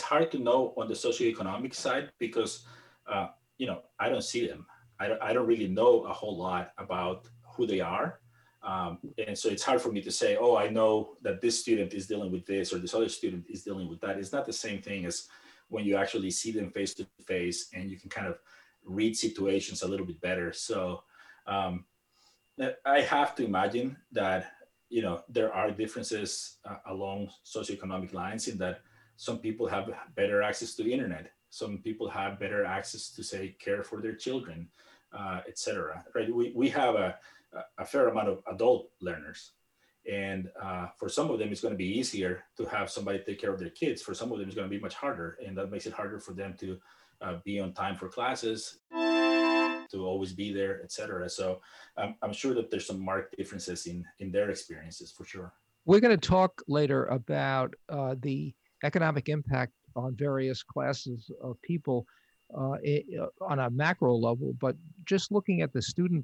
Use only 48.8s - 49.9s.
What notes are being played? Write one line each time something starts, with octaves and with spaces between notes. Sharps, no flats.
C4 E4 A5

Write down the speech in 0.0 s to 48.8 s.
hard to know on the socioeconomic side because, uh, you know, I don't see them. I don't, I don't really know a whole lot about who they are. Um, and so it's hard for me to say, oh, I know that this student is dealing with this or this other student is dealing with that. It's not the same thing as when you actually see them face to face and you can kind of read situations a little bit better. So um, I have to imagine that you know there are differences uh, along socioeconomic lines in that some people have better access to the internet, some people have better access to say care for their children, uh, etc. Right? We we have a a fair amount of adult learners. And uh, for some of them, it's going to be easier to have somebody take care of their kids. For some of them, it's going to be much harder. And that makes it harder for them to uh, be on time for classes,